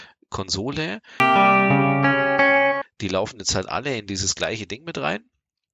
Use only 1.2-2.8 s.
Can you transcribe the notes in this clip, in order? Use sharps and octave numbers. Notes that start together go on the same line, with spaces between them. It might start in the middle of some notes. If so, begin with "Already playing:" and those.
Already playing: C3 A#3 G4
G3
C#3
C#4
C#4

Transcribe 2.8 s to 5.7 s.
die laufen jetzt halt alle in dieses gleiche Ding mit rein